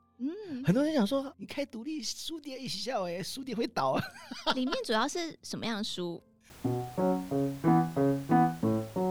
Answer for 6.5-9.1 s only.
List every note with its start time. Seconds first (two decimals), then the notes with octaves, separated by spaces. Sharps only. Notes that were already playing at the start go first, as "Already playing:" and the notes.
6.64 B2
6.98 F#3 C#4
7.31 C#3
7.64 E3 B3
7.96 C#3
8.29 E3 B3
8.63 A2
8.96 F#3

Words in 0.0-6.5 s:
嗯，很多人想说，你开独立书店一笑哎，书店会倒啊。里面主要是什么样的书？